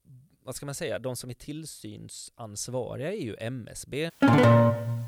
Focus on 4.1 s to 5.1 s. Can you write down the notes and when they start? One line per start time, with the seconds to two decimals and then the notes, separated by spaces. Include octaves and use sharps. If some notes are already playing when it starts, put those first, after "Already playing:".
4.22 C#4
4.28 A#2
4.33 D3
4.38 B3
4.43 A#2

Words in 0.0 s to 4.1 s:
vad ska man säga, de som är tillsynsansvariga är ju MSB.